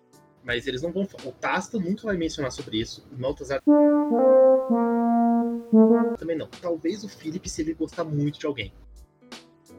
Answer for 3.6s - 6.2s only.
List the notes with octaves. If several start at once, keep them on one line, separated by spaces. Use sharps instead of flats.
D4
A#3
C4
A#3
A3
A#3